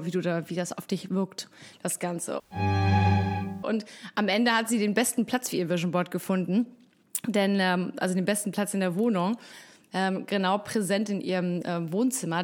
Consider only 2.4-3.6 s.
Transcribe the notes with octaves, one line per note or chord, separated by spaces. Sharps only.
G2 F3 G4 G#5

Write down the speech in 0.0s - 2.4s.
wie du da, wie das auf dich wirkt, das Ganze.